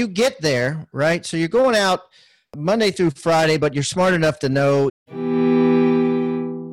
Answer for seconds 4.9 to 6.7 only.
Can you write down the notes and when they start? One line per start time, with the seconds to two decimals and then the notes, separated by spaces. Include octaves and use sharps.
5.12 E3 B3 G4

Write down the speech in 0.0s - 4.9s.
you get there, right? So you're going out Monday through Friday, but you're smart enough to know